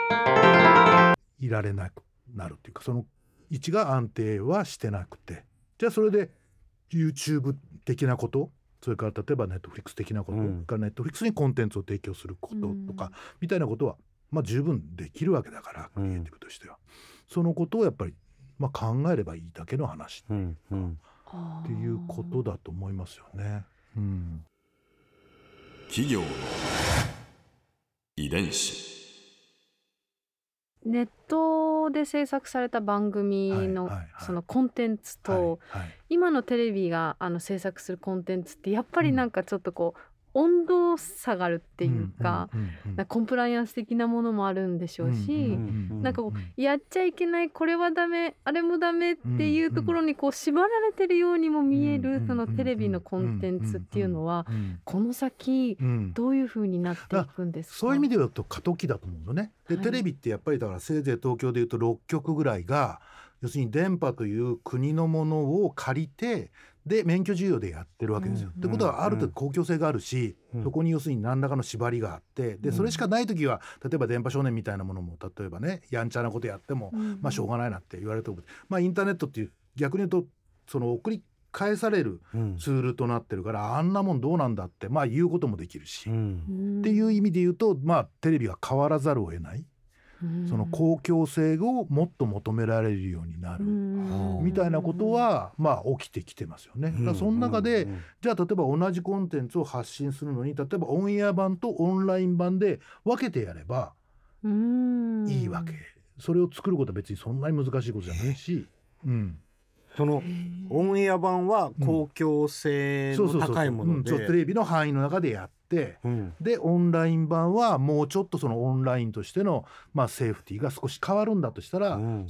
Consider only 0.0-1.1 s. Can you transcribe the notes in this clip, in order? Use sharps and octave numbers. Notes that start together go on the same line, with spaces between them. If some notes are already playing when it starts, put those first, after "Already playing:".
Already playing: A#4
A#3
C3
A4
F3 G4
F4
A#3
E4
F3 A#4
A4
F3
G4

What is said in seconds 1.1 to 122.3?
いられなくなるっていうかその位置が安定はしてなくて。じゃあそれで YouTube 的なことそれから例えば Netflix 的なこと、うん。から Netflix にコンテンツを提供することとか、みたいなことは、まあ、十分できるわけだからクリエイティブとしては、そのことをやっぱり、まあ、考えればいいだけの話うんうん。っていうことだと思いますよね。うん。企業の遺伝子。ネットで制作された番組のはいはいはい。そのコンテンツと、はいはい。今のテレビがあの制作するコンテンツってやっぱりなんかちょっとこう、温度差があるっていうか、コンプライアンス的なものもあるんでしょうし、なんかこうやっちゃいけないこれはダメあれもダメっていうところにこう縛られてるようにも見えるそのテレビのコンテンツっていうのはうんこの先うんどういうふうになっていくんですか？そういう意味で言うと過渡期だと思うのね。で、はい。テレビってやっぱりだからせいぜい東京で言うと6局ぐらいが 要するに電波という国のものを借りてで免許授与でやってるわけですよ。ってことはある程度公共性があるし、うん。そこに要するに何らかの縛りがあってでそれしかない時は例えば電波少年みたいなものも例えばねやんちゃなことやっても、まあしょうがないなって言われると思うまあインターネットっていう逆に言うとその送り返されるうん。ツールとなってるから、あんなもんどうなんだってまあ言うこともできるし、うっんていう意味で言うとまあテレビは変わらざるを得ない、その公共性をもっと求められるようになる。みたいなことはまあ起きてきてますよね。だからその中で、じゃあ例えば同じコンテンツを発信するのに例えばオンエア版とオンライン版で分けてやればいいわけ。それを作ることは別にそんなに難しいことじゃないし、うん、そのオンエア版は公共性のそうそうそう高いものうん。そうテで、レビの範囲の中でやって。うん。でオンライン版はもうちょっとそのオンラインとしての、まあ、セーフティーが少し変わるんだとしたら、うん。